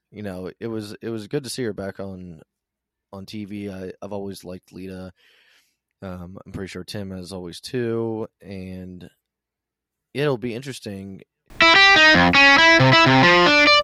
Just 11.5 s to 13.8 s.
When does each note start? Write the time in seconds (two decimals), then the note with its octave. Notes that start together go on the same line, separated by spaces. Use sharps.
11.62 E4
11.76 G4
11.96 D#4
12.14 F2
12.35 C#4
12.58 E4
12.80 C3
12.93 E4
13.06 C3
13.23 F3
13.46 D4
13.67 D5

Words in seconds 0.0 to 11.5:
You know, it was it was good to see her back on on TV. I, I've always liked Lita. Um, I'm pretty sure Tim has always too, and it'll be interesting